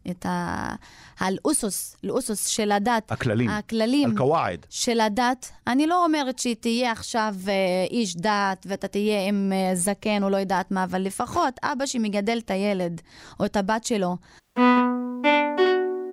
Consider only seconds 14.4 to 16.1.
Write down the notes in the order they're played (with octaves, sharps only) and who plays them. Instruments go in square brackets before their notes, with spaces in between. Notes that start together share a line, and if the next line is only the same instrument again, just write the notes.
[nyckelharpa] B3
D4
F#4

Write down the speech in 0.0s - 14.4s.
את ה... האלאוסוס, אלאוסוס של הדת. הכללים. הכללים. אל-קוואעד. של הדת. אני לא אומרת שהיא תהיה עכשיו אה, איש דת ואתה תהיה עם אה, זקן או לא יודעת מה, אבל לפחות אבא שמגדל את הילד או את הבת שלו